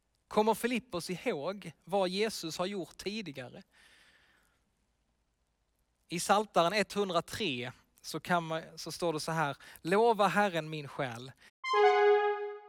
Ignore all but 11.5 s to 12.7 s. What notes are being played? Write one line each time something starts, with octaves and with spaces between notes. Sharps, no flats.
C6
G#4
F#5
G#4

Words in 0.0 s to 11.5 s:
Kommer Filippos ihåg vad Jesus har gjort tidigare? I Saltaren 103 så, kan man, så står det så här, lova Herren min själ,